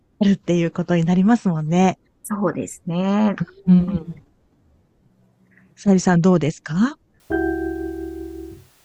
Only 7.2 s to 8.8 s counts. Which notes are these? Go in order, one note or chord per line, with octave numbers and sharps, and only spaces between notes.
C#2 E4 F#4 G4 G6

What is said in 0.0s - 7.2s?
あるっていうことになりますもんね。そうですね。うん。さゆりさんどうですか？